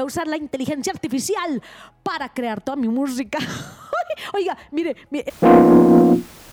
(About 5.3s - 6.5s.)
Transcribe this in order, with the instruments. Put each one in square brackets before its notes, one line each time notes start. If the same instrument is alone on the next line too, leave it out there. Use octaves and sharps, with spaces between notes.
[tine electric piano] F3 A#3 B3 C#4 D#4 F4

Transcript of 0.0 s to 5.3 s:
usar la inteligencia artificial para crear toda mi música. Oiga, mire, mire,